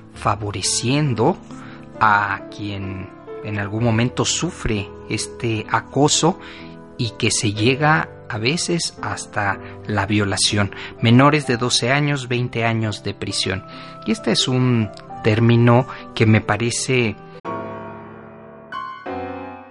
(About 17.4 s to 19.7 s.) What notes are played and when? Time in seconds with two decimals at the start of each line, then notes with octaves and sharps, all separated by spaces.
17.45 D1 G#1 F3 E4 A#4 C#6
18.72 C6 C#6 F#6
19.06 F#2 B3 C4 F#4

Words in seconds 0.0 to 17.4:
favoreciendo a quien en algún momento sufre este acoso y que se llega a veces hasta la violación. Menores de 12 años, 20 años de prisión. Y este es un término que me parece,